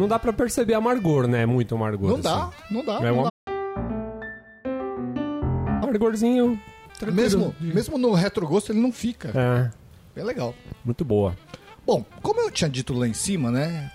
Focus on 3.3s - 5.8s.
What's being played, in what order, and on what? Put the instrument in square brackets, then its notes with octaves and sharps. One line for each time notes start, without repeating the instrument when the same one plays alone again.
[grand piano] G4
A#1
A3
A6
C4
G4
B2
D4
F1
C#2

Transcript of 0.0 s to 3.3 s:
Não dá pra perceber amargor, né? Muito amargor. Não dá, assim. não dá. É não um dá.